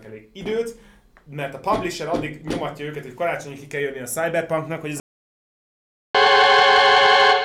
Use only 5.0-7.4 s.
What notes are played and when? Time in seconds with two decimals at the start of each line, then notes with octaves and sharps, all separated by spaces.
6.15 G#4 A4 C#5 F#5 G5 C6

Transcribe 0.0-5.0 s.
elég időt, mert a publisher addig nyomatja őket, hogy karácsonyig ki kell jönni a Cyberpunknak, hogy az